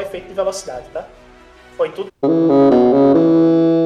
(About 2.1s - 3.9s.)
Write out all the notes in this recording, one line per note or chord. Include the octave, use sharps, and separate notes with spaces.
C#3
E3
C#3
B2
C#3
E3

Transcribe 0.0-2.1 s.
efeito de velocidade, tá? Foi tudo